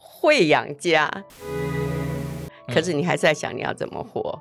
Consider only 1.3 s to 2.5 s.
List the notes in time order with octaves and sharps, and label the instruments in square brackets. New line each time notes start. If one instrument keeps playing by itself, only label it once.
[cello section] D#2 C#3 E3 G#4 B4